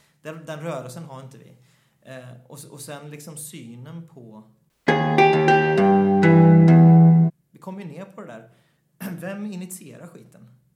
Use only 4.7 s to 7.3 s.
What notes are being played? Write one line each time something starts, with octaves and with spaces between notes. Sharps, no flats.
D#2 G#4
G4
D#2
G4
G2
E3
E2